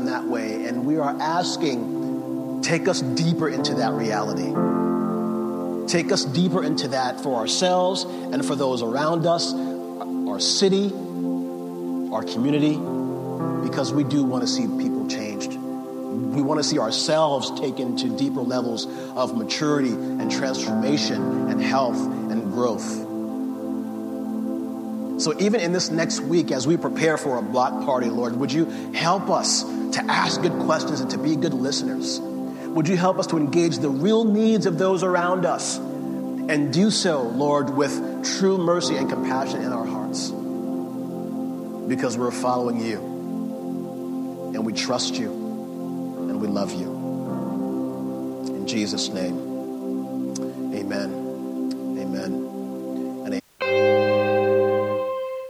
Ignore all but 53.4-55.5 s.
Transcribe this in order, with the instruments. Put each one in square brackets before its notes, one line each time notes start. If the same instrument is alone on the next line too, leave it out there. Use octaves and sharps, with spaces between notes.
[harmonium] G#2 G3 G4 [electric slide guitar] C5